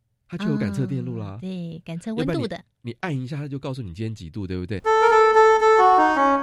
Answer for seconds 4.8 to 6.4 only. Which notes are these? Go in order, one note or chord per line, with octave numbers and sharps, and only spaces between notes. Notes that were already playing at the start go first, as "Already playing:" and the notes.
A4
A#4
A4
A4
A4
F#4
D#4
C#4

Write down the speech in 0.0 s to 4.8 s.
它就有感测电路啦。啊对，感测温度的，你按一下，它就告诉你今天几度，对不对？